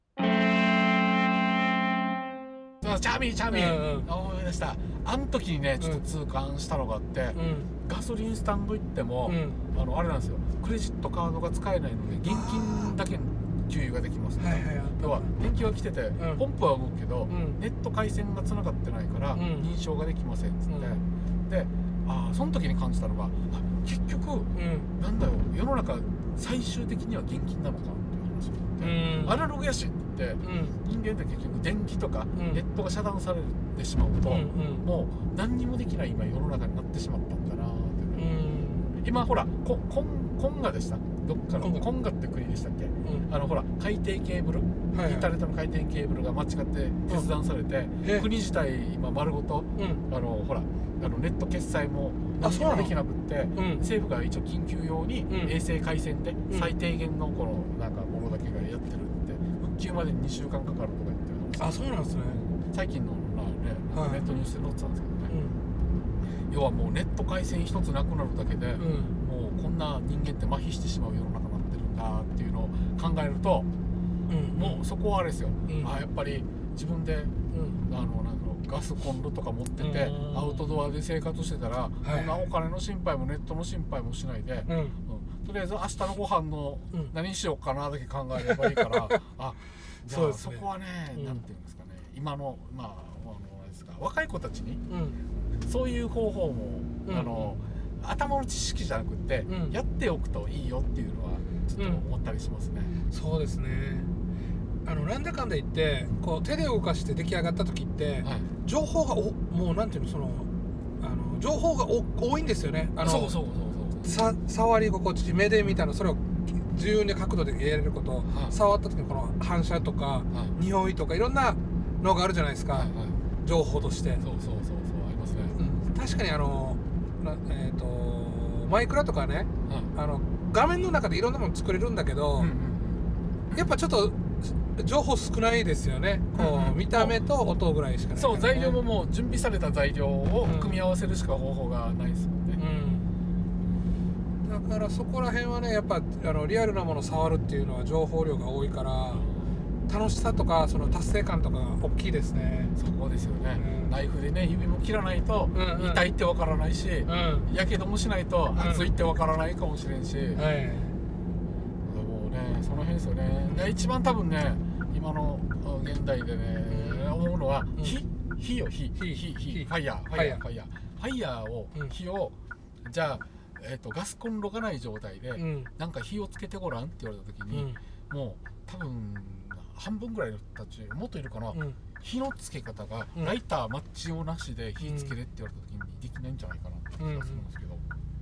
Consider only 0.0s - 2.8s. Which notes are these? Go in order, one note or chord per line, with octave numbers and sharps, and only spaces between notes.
F#2 A3 C4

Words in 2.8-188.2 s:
そうチャーミーチャーミー、うんうん。あ思い出した。あの時にねちょっと痛感したのがあって、うん。ガソリンスタンド行っても、うん。あのあれなんですよ。クレジットカードが使えないので現金だけ給油ができます、はいはい。はい要は電気は来てて、うん。ポンプは動くけど、ん。ネット回線がつながってないからうん。認証ができませんっつって、うであーその時に感じたのがあ結局うん。なんだよ世の中最終的には現金なのかっていう話。になって、うん。アナログやしって人間って結局電気とかん。ネットが遮断されてしまうと、うんうん。もう何にもできない今世の中になってしまったんだなって、うん。今ほらこコンコンガでしたどっかのコンガって国でしたっけ？うん。あのほら海底ケーブル、はいはい。インターネットの海底ケーブルが間違って切断されて、え。国自体今丸ごとうん。あのほらあのネット決済も何もできなくってうん。政府が一応緊急用にうん。衛星回線でん。最低限のこのなんかものだけがやってるって復旧までに2週間かかるとか言っ てるあそうなんですね。最近のまあねネットニュースで載ってたんですけど要はもうネット回線一つなくなるだけで、うん。もうこんな人間って麻痺してしまう世の中になってるんだっていうのを考えるとうん。もうそこはあれですよ、ん。あやっぱり自分でうん。あのなんだろうガスコンロとか持っててうん。アウトドアで生活してたら、い。こんなお金の心配もネットの心配もしないで、うん。うん。とりあえず明日のご飯のうん。何しようかなだけ考えればいいからあじゃあそ,、こはね、うん。なんていうんですかね今のまあですか。若い子たちにうん。そういう方法も、うん。あの頭の知識じゃなくって、うん。やっておくといいよっていうのはちょっと思ったりしますね。そうですね。あのなんだかんだ言ってこう手で動かして出来上がった時ってはい。情報がおもうなんていうのそのあの情報がお多いんですよね。あのそうそうそうそうさ触り心地目で見たのそれを自由な角度でやれること、はい。触った時のこの反射とかはい。匂いとかいろんなのがあるじゃないですか、はいはい情報として、そうそうそうそうありますね。うん。確かにあのなえっ、とマイクラとかねはいあの画面の中でいろんなもの作れるんだけど、うんうんやっぱちょっと情報少ないですよね。こう、うんうん。見た目と音ぐらいしかないそう材料ももう準備された材料を組み合わせるしか方法がないですもんね。うん。だからそこら辺はねやっぱあのリアルなものを触るっていうのは情報量が多いから楽しさとかその達成感とかが大きいですね。そこですよね、うん。ナイフでね指も切らないとうんうん。痛いってわからないしうん。やけどもしないとん。熱いってわからないかもしれんし、はい。もうねその辺ですよね。で一番多分ね今のあ現代でね思うのはん。火。火よ火。火火火火。ファイヤーファイヤーファイヤー。ファイヤー。をうん。火をじゃあ、えー、とガスコンロがない状態で、うん。なんか火をつけてごらんって言われた時に、うん。もう多分半分ぐらいの人たちもっといるかな、うん。火のつけ方がうん。ライターマッチ用なしで火つけれって言われた時にできないんじゃないかなって気がするんですけど、